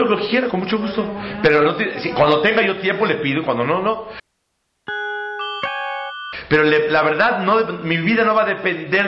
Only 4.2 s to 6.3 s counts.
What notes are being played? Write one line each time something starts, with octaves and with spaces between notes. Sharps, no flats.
G#4 F#6
D6 G7
C#5 G5 G#5